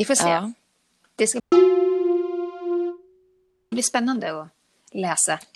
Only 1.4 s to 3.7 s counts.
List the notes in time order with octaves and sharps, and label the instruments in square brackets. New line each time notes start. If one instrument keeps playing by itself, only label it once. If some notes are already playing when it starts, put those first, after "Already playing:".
[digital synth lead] F4 [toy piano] F#4 G#5 E6